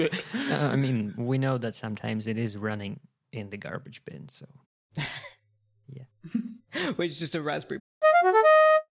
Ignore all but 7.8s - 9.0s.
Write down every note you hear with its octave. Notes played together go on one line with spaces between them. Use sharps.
D#5
F5
F#4
A4
D#5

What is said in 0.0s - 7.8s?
it. Uh, I mean, we know that sometimes it is running in the garbage bin, so yeah. Which is just a Raspberry